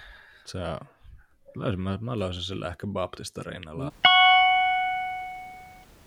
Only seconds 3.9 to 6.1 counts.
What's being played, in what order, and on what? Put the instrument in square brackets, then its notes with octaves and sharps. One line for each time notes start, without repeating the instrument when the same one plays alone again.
[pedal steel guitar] F#5 C#6